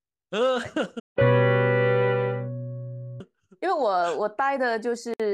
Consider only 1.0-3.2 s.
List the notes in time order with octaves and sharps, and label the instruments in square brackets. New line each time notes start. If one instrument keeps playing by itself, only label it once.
[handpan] B2 C#5 [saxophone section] G3 B4